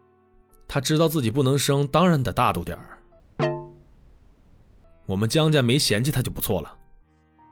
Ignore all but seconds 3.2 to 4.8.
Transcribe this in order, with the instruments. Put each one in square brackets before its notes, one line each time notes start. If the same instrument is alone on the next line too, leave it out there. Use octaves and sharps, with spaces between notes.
[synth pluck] D3 B3 F4 D#5 A5